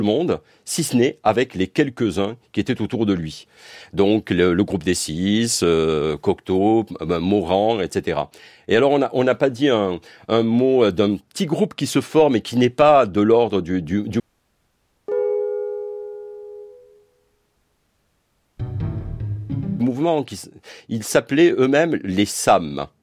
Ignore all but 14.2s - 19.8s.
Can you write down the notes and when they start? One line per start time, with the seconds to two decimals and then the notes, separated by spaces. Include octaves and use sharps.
15.08 G#4 B4
18.59 G2 B2
18.80 A#1 F#2 A2 D#3
18.98 D#1
19.20 G#2
19.50 A2 C#3 F#3 C#4
19.63 E3 G3